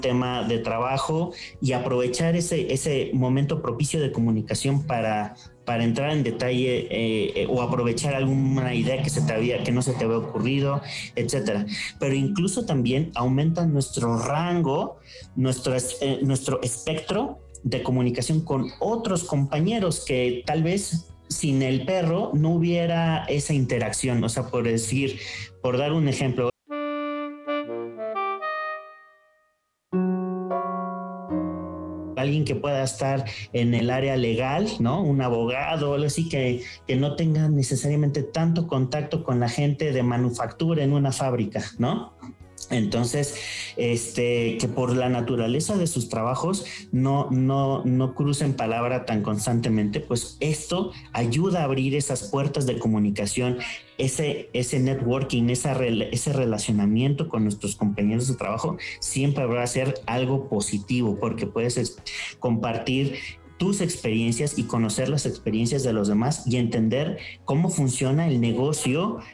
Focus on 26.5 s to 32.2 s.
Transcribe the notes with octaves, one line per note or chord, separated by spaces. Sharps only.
D4
D4
A#2
A3
G4
D#5
F#3 F#4 G4 C#5 E7
C#5 D5 F5 G5 B5 C#6
F2 D#4 C5 C#5